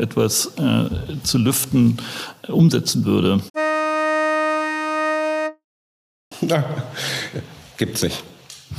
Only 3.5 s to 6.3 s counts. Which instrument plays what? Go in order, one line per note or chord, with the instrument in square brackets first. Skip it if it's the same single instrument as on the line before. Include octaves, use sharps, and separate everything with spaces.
[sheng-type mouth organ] D#4 D#5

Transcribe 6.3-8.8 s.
Na, gibt's nicht.